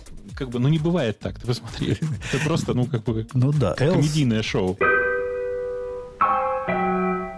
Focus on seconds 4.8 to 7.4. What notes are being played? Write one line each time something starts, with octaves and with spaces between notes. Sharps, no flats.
G4 B4 D#6 G6
C5 G5 G#5 C#6 E6
F#3 E5 G5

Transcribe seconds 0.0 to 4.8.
как бы, ну, не бывает так, ты посмотри. Это просто, ну, как бы, ну, да. Else, комедийное шоу.